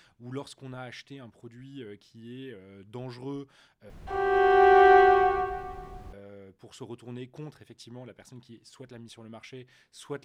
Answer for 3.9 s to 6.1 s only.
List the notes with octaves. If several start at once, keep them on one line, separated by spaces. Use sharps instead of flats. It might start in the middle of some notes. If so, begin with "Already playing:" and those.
F#4 G4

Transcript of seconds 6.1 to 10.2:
pour se retourner contre effectivement la personne qui soit l'a mis sur le marché, soit